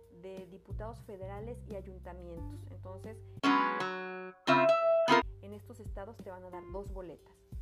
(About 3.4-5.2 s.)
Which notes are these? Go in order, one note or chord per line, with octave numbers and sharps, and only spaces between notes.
F#3 G#3 B3 C#4
F#3
C#3 C4 F4 E5
E5
B3 C4 F4 A#4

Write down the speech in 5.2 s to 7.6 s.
en estos estados te van a dar dos boletas.